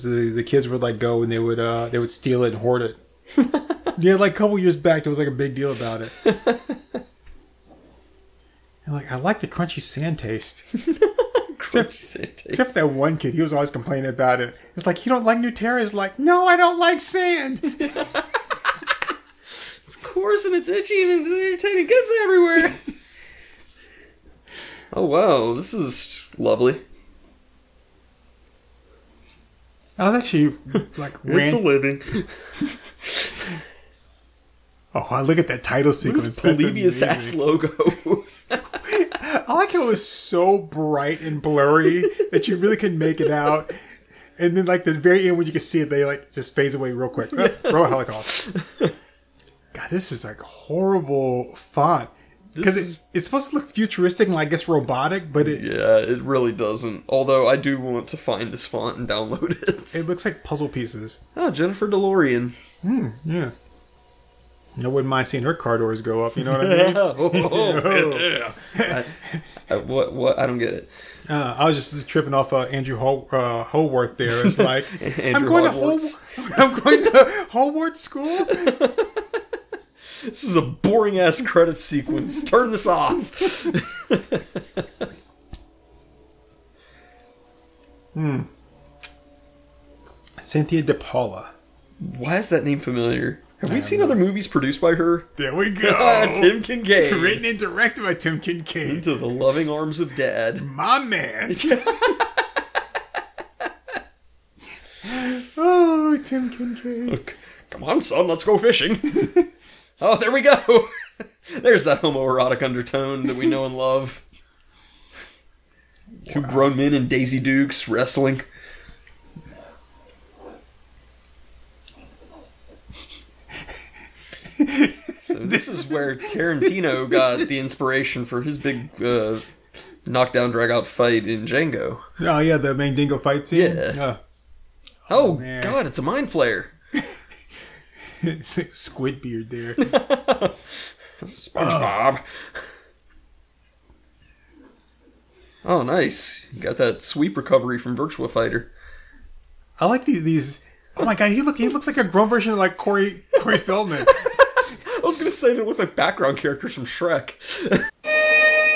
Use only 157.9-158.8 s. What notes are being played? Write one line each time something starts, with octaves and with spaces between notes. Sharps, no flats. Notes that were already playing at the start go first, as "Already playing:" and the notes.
D#5